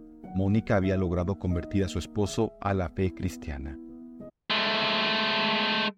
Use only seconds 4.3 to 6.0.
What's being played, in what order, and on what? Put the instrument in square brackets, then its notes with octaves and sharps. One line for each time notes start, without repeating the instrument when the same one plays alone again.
[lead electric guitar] G#3 A3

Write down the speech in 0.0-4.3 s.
Mónica había logrado convertir a su esposo a la fe cristiana.